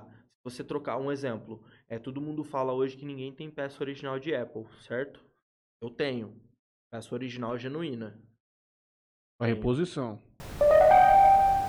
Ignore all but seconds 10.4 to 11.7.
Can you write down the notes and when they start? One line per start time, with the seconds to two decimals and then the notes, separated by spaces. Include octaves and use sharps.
10.61 D5
10.71 D#5
10.81 F#5
10.91 G5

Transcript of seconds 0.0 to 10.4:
Se você trocar um exemplo, é todo mundo fala hoje que ninguém tem peça original de Apple, certo? Eu tenho peça original genuína A Sim. reposição.